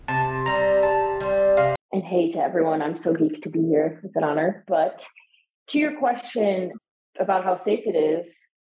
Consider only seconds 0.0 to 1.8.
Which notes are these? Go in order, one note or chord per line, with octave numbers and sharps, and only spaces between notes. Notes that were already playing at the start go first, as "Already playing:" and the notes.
C3 A5
G3 C4 A#5
C3 A5
G3 C4
C3 F5